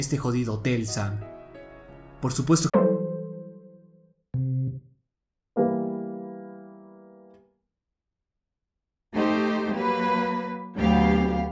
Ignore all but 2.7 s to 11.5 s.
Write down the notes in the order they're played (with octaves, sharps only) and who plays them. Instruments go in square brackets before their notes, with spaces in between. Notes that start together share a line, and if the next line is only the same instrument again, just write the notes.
[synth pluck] E3 F#3 G3 A4 C5
[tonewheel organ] C3
[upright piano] E3 G3 A#3 B3
[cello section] A3 D#4 G4 C5
F#3 A#3 B4
D2 F#3 B3 G4 F5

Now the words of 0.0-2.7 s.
este jodido hotel, Sam. Por supuesto